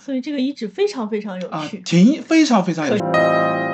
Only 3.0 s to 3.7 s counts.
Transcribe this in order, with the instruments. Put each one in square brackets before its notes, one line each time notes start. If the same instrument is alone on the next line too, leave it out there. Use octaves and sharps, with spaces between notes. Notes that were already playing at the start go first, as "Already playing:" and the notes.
Already playing: [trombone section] A2 E3 G3 C4 F4
[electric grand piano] D#5